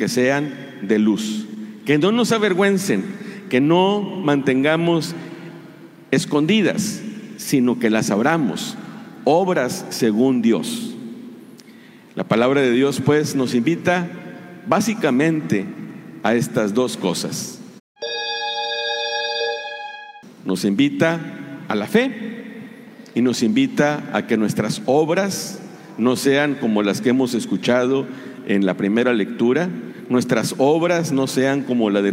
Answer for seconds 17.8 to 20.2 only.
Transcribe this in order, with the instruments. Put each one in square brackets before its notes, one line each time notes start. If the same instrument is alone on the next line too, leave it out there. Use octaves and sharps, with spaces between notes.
[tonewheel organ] A#4 D5 [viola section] G#5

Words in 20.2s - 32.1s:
Nos invita a la fe y nos invita a que nuestras obras no sean como las que hemos escuchado en la primera lectura, nuestras obras no sean como la de